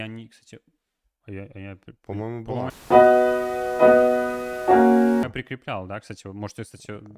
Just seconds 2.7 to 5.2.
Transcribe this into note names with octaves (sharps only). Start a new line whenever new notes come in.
B3 F#4 B4 D#5
B3 F#4 B4 D#5
A#3 C#4 F#4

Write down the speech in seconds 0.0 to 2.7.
Я не, кстати... а я- а я По-моему, была.